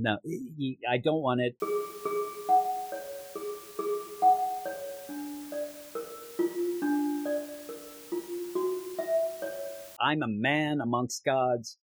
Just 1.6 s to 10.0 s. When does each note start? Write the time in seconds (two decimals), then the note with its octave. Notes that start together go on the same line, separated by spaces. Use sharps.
1.62 G#4
2.06 G#4
2.49 F#5
2.92 C#5
3.35 G#4
3.79 G#4
4.22 F#5
4.66 C#5
5.09 D4
5.52 D5
5.95 A#4
6.39 F4
6.82 D4
7.26 D5
7.69 A#4
8.12 F4
8.55 F#4
8.99 E5
9.42 C#5